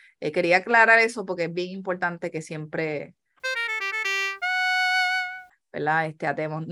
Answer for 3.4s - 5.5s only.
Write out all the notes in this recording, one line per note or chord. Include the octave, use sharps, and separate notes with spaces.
C5
A#4
A4
G4
A4
G4
F#5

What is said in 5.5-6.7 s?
¿verdad? Este, atemos.